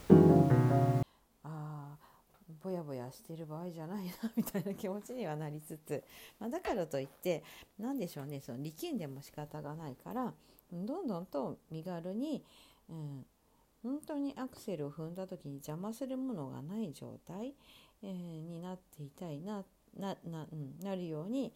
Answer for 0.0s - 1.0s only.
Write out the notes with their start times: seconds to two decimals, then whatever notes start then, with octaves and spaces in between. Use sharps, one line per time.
0.10 F#2 D#3 E3 G#3 D#4 F#4
0.29 C#3
0.50 B2
0.70 C#3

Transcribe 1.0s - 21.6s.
ああぼやぼやしてる場合じゃないなみたいな気持ちにはなりつつ、まあ、だからといって何でしょうねその力んでも仕方がないからどんどんと身軽に、うん、本当にアクセルを踏んだ時に邪魔するものがない状態、えー、になっていたいななな,、うん、なるように、